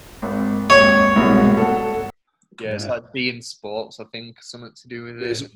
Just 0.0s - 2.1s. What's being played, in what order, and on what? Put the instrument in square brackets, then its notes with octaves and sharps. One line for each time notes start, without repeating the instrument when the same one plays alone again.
[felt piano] G#1
[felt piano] G#1 D#2 [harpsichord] C#5
[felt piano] C2 G#2 B2
A4 F#5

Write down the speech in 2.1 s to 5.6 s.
Yeah, it's Yeah. like being sports, I think, something to do with it.